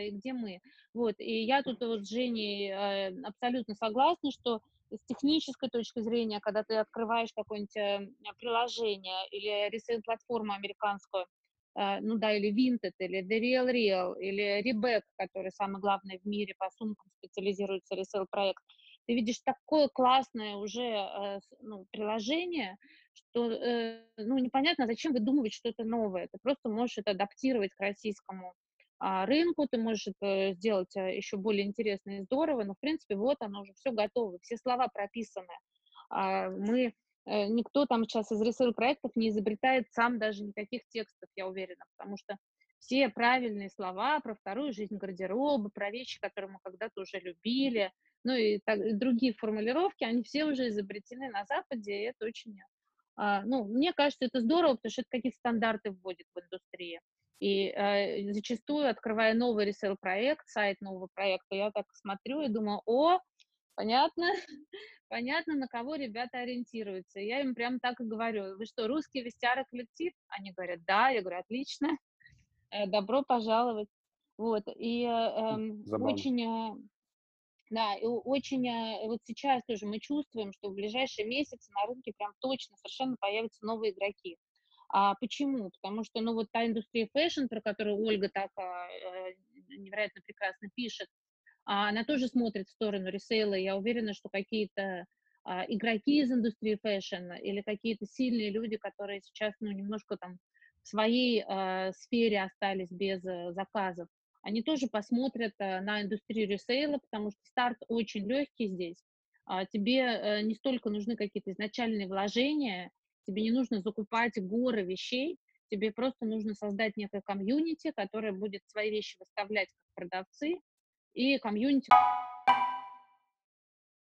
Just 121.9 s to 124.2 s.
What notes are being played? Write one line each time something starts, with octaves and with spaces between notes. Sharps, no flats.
F#5 G#5 B5 D#6
G5 B5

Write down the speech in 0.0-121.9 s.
и где мы. Вот, и я тут вот с Женей э, абсолютно согласна, что с технической точки зрения, когда ты открываешь какое-нибудь э, приложение или ресейл-платформу американскую, э, ну да, или Vinted, или The Real Real, или Reback, который самый главный в мире по сумкам специализируется ресейл-проект, ты видишь такое классное уже э, ну, приложение, что э, ну, непонятно, зачем выдумывать что-то новое. Ты просто можешь это адаптировать к российскому а, рынку, ты можешь это сделать э, еще более интересно и здорово, но, в принципе, вот оно уже все готово, все слова прописаны. А, мы никто там сейчас из ресейл-проектов не изобретает сам даже никаких текстов, я уверена, потому что все правильные слова про вторую жизнь гардероба, про вещи, которые мы когда-то уже любили, ну и, так, и другие формулировки, они все уже изобретены на Западе, и это очень, а, ну, мне кажется, это здорово, потому что это какие-то стандарты вводит в индустрии. И э, зачастую, открывая новый ресейл-проект, сайт нового проекта, я так смотрю и думаю, о, понятно, понятно, на кого ребята ориентируются. Я им прям так и говорю, вы что, русский Vestiaire Collective? Они говорят, да, я говорю, отлично, добро пожаловать. Вот, и э, эм, очень э, да, и очень э, вот сейчас тоже мы чувствуем, что в ближайшие месяцы на рынке прям точно совершенно появятся новые игроки. А почему? Потому что, ну, вот та индустрия фэшн, про которую Ольга так а, э, невероятно прекрасно пишет, а, она тоже смотрит в сторону ресейла. Я уверена, что какие-то а, игроки из индустрии фэшн или какие-то сильные люди, которые сейчас, ну, немножко там в своей а, сфере остались без а, заказов, они тоже посмотрят э, на индустрию ресейла, потому что старт очень легкий здесь. А, тебе э, не столько нужны какие-то изначальные вложения, тебе не нужно закупать горы вещей, тебе просто нужно создать некое комьюнити, которое будет свои вещи выставлять как продавцы, и комьюнити,